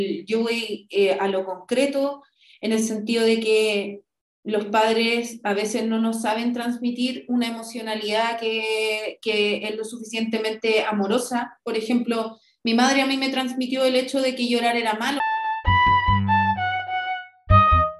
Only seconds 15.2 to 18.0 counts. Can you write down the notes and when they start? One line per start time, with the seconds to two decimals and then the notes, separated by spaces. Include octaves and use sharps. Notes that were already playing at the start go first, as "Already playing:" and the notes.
Already playing: A5
15.66 F#2 B5
15.86 F#2
16.08 G2
16.28 A5
16.58 F#5
16.89 F#5
17.50 G2 D#5
17.72 E2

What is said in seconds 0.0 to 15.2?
yo voy eh, a lo concreto en el sentido de que los padres a veces no nos saben transmitir una emocionalidad que, que es lo suficientemente amorosa. Por ejemplo, mi madre a mí me transmitió el hecho de que llorar era malo,